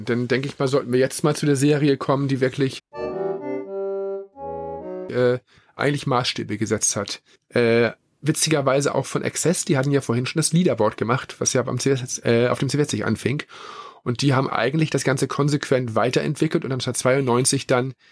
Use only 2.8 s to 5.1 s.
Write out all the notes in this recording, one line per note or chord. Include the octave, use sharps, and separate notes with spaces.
D2 B2 D#3 D5 A5
E3 G3 B3 F#4
C3 D4
G3
E2 C#4
F#3 D#4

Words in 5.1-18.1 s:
äh, eigentlich Maßstäbe gesetzt hat. Äh, witzigerweise auch von Access, die hatten ja vorhin schon das Leaderboard gemacht, was ja am CWS, äh, auf dem CW60 anfing. Und die haben eigentlich das Ganze konsequent weiterentwickelt und haben 1992 dann